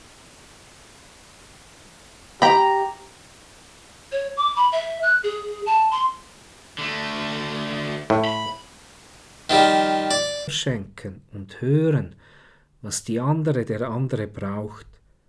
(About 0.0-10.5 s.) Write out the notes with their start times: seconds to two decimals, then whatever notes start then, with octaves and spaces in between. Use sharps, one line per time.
2.42 G4 G5 A#5 B5
4.12 C#5
4.37 D6
4.56 B5
4.72 E5
5.03 F#6
5.23 G#4
5.66 A5
5.92 C6
6.78 D3 A3
8.10 A2
8.25 B5
9.50 D#3 F3 G3
10.11 D5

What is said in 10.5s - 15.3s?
schenken und hören, was die andere der andere braucht.